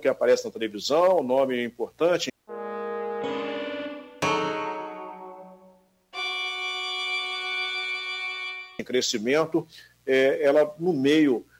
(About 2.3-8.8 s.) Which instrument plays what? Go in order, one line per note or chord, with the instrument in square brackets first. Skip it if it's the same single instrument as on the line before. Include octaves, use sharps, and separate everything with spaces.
[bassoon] A#2 [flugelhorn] G#3
[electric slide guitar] C#4 D4 [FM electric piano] B4
[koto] F#3 [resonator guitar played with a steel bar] D#4 [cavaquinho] G#4 A4
[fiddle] F#4 D6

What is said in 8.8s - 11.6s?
em crescimento, é, ela no meio